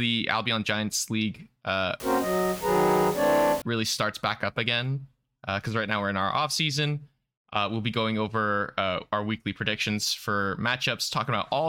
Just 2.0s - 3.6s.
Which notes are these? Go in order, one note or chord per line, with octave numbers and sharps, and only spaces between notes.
A#3 C4 C#4 F#4 A#4 C5
F#3 D#5
D#3 F#3 G#4 B4 A#5
E3 A3 C4 D4 C#5 D5